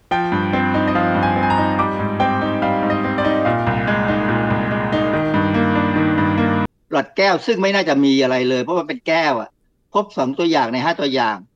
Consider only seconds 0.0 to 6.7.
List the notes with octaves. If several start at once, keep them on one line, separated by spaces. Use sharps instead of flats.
F3 G5
G2
C4
D#4
D#5
F3 F5
G2
G#5
C4
G#5
A#5
D#4
G3 D6
G#2
C4 G5
D#4
G3 F5
G#2
D#5
C4
D5
D#4
A#2 F5
C2
G#3
D#4
A#2
C2
G#3
D#4
D#3
G2
A#3
D4
D#3
G2
A#3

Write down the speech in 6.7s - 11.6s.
หลอดแก้วซึ่งไม่น่าจะมีอะไรเลย เพราะมันเป็นแก้วอะ พบ 2 ตัวอย่างใน 5 ตัวอย่าง